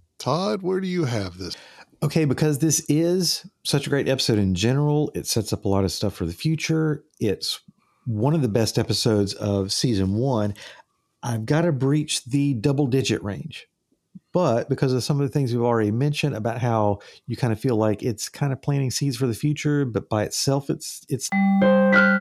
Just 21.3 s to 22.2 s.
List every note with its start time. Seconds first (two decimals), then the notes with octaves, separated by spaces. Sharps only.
21.32 G3
21.61 C5
21.92 F6 F#6 B6